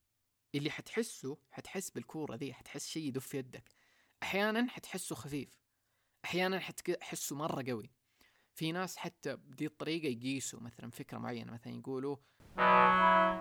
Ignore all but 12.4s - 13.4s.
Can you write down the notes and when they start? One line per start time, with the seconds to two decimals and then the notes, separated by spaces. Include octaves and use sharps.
12.58 E2 B2 F#3
12.98 E4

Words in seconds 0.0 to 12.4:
اللي حتحسه حتحس بالكورة ذي حتحس شيء يدف يدك. أحيانا حتحسه خفيف أحيانا حتحسه مرة قوي. في ناس حتى بدي الطريقة يقيسوا مثلا فكرة معينة مثلا يقولوا